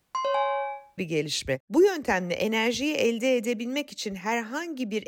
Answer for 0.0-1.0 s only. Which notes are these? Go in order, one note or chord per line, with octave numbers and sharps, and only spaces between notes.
C6
C#5
G#5